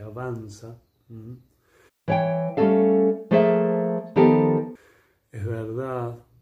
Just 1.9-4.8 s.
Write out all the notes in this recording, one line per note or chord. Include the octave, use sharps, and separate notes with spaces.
E3 C#5 G5
G3 A3 C#4 D#4 A4 F5
F3 A3 A#3 G#4 C5 E5
D#3 F3 B3 G4 A4 A#4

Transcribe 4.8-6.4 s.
Es verdad,